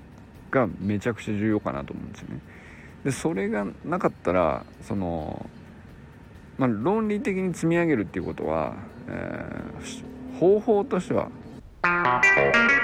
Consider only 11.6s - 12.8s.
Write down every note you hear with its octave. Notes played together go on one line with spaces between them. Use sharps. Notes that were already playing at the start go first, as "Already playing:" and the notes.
F3
B2
G4
C#2
A#3
C#4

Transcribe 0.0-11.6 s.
がめちゃくちゃ重要かなと思うんですよね。でそれがなかったらその、まあ、論理的に積み上げるっていうことは、えー、方法としては